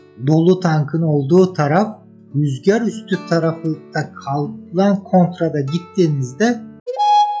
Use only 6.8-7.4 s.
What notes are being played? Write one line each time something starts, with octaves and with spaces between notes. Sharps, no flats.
B4
C5
G#5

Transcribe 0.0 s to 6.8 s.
dolu tankın olduğu taraf, rüzgar üstü tarafı da kalan kontrada gittiğinizde